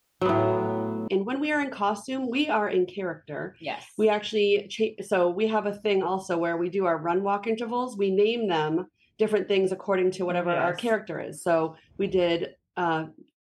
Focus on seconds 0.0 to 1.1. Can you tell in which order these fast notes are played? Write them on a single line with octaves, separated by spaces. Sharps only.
F#3 B3 A2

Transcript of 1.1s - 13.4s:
And when we are in costume, we are in character. Yes. We actually cha- so we have a thing also where we do our run walk intervals. We name them different things according to whatever our character is. So we did uh